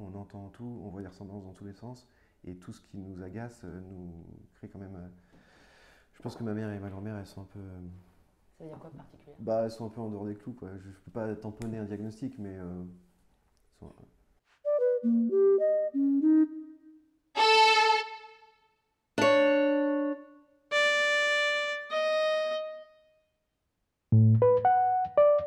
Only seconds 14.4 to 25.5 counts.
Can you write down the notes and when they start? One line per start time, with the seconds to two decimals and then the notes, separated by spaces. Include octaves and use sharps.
14.65 D5
14.80 B4
15.03 A#3
15.31 G4
15.59 D#5
15.94 C#4
16.22 D#4
17.38 A4
19.18 D4 C#5
20.72 D5
21.91 D#5
24.12 A2
24.42 B4
24.65 F#5
25.18 D5